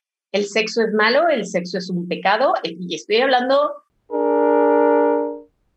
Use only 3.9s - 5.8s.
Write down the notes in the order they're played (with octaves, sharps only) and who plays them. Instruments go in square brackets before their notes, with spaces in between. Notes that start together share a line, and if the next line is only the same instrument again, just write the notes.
[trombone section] D4 G#4 A#4